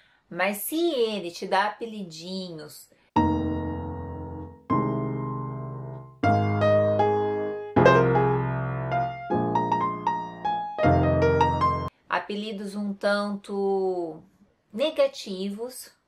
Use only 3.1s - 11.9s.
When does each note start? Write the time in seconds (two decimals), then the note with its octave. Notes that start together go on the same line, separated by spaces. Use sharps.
3.16 F1 D#2 D#3 A#5
4.70 C2 C3 D#3 G#3 C6
6.23 G#1 G#2 G#3 F5
6.61 D#5
6.99 G#4
7.76 C2 C3 F3 G#4
7.86 C5
7.95 A#4
8.15 G#4
8.92 F5
9.30 A#1 A#2 F3 G#3 G#5
9.55 A#5
9.72 A#5
9.81 C6
10.07 A#5
10.45 G#5
10.78 D#5
10.83 F1 F2 C3 D#3 F5
11.03 D#5
11.22 A#4
11.41 A#5
11.61 C6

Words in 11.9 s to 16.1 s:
apelidos um tanto negativos